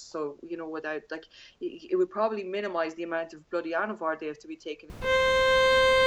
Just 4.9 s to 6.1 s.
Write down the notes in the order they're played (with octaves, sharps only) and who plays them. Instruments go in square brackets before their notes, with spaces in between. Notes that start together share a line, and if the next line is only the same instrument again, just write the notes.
[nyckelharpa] C5